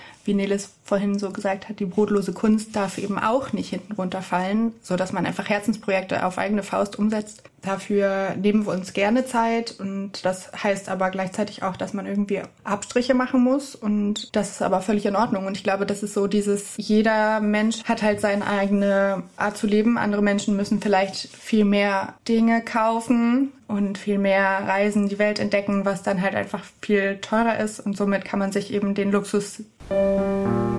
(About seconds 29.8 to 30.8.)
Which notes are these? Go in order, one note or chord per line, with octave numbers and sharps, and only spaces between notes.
G3 D5
G3
A#2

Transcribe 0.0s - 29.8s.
wie Nelis vorhin so gesagt hat, die brotlose Kunst darf eben auch nicht hinten runterfallen, so dass man einfach Herzensprojekte auf eigene Faust umsetzt. Dafür nehmen wir uns gerne Zeit und das heißt aber gleichzeitig auch, dass man irgendwie Abstriche machen muss und das ist aber völlig in Ordnung. Und ich glaube, das ist so dieses, jeder Mensch hat halt seine eigene Art zu leben. Andere Menschen müssen vielleicht viel mehr Dinge kaufen und viel mehr reisen, die Welt entdecken, was dann halt einfach viel teurer ist und somit kann man sich eben den Luxus